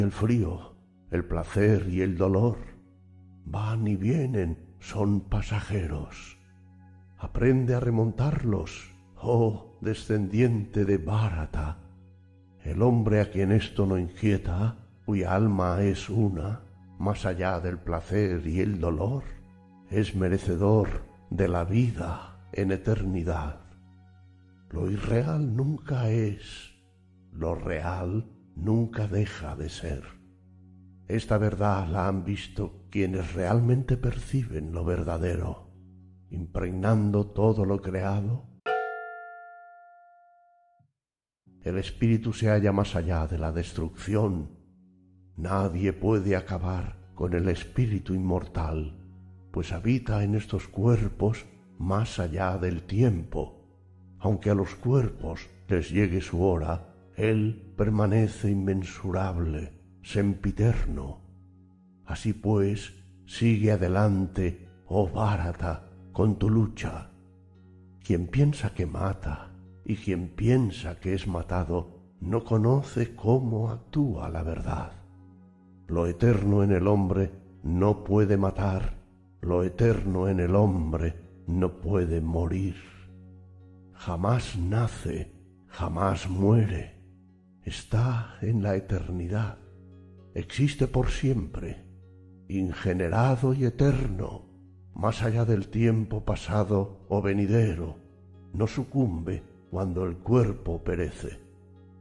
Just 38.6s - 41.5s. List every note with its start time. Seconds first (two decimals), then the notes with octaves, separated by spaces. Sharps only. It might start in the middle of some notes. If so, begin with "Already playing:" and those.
38.66 A4 B4 F5 F#5 F6 A6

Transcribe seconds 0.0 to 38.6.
el frío, el placer y el dolor van y vienen, son pasajeros. Aprende a remontarlos, oh descendiente de Bharata. El hombre a quien esto no inquieta, cuya alma es una, más allá del placer y el dolor, es merecedor de la vida en eternidad. Lo irreal nunca es, lo real nunca deja de ser. Esta verdad la han visto quienes realmente perciben lo verdadero. Impregnando todo lo creado,